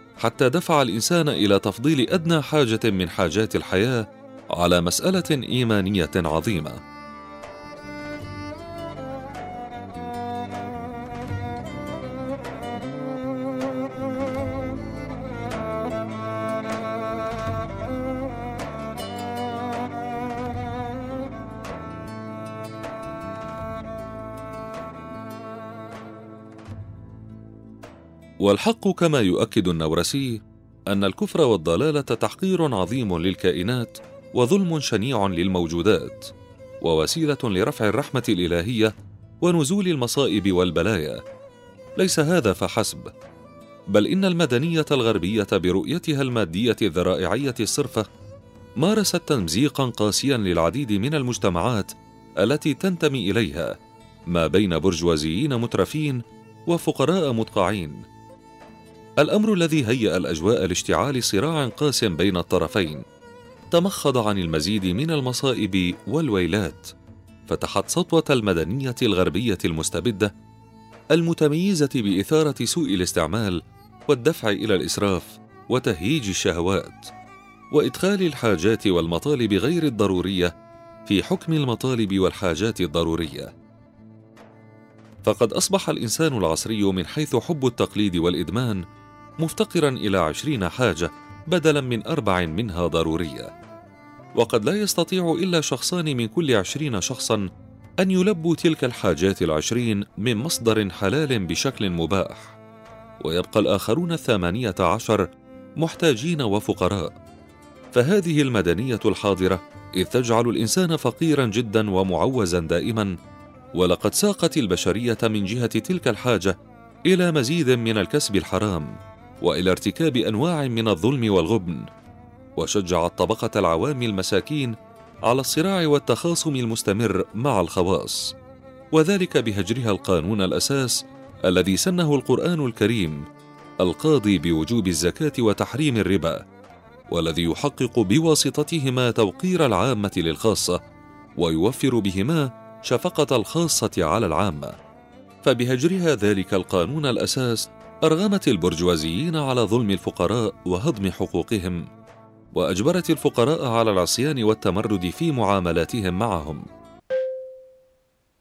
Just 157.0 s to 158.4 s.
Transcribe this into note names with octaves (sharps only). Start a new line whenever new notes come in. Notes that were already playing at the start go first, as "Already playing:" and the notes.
C5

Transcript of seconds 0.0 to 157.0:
حتى دفع الإنسان إلى تفضيل أدنى حاجة من حاجات الحياة على مسألة إيمانية عظيمة. والحق كما يؤكد النورسي أن الكفر والضلالة تحقير عظيم للكائنات وظلم شنيع للموجودات ووسيلة لرفع الرحمة الإلهية ونزول المصائب والبلايا. ليس هذا فحسب بل إن المدنية الغربية برؤيتها المادية الذرائعية الصرفة مارست تمزيقا قاسيا للعديد من المجتمعات التي تنتمي إليها ما بين برجوازيين مترفين وفقراء مدقعين. الأمر الذي هيأ الأجواء لاشتعال صراع قاس بين الطرفين. تمخض عن المزيد من المصائب والويلات. فتحت سطوة المدنية الغربية المستبدة المتميزة بإثارة سوء الاستعمال والدفع إلى الإسراف وتهييج الشهوات وإدخال الحاجات والمطالب غير الضرورية في حكم المطالب والحاجات الضرورية. فقد أصبح الإنسان العصري من حيث حب التقليد والإدمان مفتقرا إلى عشرين حاجة بدلا من أربع منها ضرورية. وقد لا يستطيع إلا شخصان من كل عشرين شخصا أن يلبوا تلك الحاجات العشرين من مصدر حلال بشكل مباح. ويبقى الآخرون الثمانية عشر محتاجين وفقراء. فهذه المدنية الحاضرة إذ تجعل الإنسان فقيرا جدا ومعوزا دائما. ولقد ساقت البشرية من جهة تلك الحاجة إلى مزيد من الكسب الحرام. وإلى ارتكاب أنواع من الظلم والغبن وشجع الطبقه العوام المساكين على الصراع والتخاصم المستمر مع الخواص وذلك بهجرها القانون الأساس الذي سنه القرآن الكريم القاضي بوجوب الزكاة وتحريم الربا والذي يحقق بواسطتهما توقير العامة للخاصة ويوفر بهما شفقة الخاصة على العامة. فبهجرها ذلك القانون الأساس أرغمت البرجوازيين على ظلم الفقراء وهضم حقوقهم وأجبرت الفقراء على العصيان والتمرد في معاملاتهم معهم.